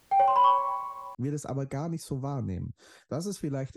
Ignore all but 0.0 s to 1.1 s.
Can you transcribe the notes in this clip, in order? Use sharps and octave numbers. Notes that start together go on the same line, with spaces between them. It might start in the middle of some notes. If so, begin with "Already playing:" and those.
G5
C#5
C6
B5
C#6